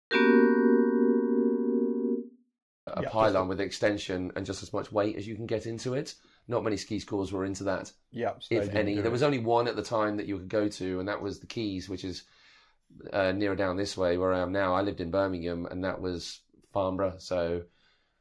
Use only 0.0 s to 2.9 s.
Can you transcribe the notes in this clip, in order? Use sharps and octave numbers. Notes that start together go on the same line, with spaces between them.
A#3 B3 C#4 F#4 G4 A#4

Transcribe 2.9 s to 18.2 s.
a Yeah, pylon with extension and just as much weight as you can get into it. Not many ski schools were into that, yeah. so if any. There was only one at the time that you could go to, and that was the Keys, which is uh, nearer down this way where I am now. I lived in Birmingham, and that was Farnborough, so